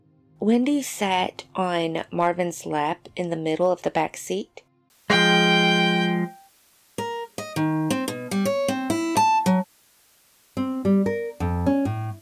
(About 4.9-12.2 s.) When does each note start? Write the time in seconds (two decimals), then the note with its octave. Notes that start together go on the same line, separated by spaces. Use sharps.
5.10 F3 G#3 G5
6.98 A#4
7.38 D#5
7.56 D#3
7.90 C4
8.08 B2
8.31 G3
8.45 C#5
8.68 C4
8.90 E4
9.17 A5
9.46 F#3
10.57 C4
10.85 G3
11.06 A#4
11.40 F2
11.66 C#4
11.85 A2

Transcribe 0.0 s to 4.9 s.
Wendy sat on Marvin's lap in the middle of the back seat,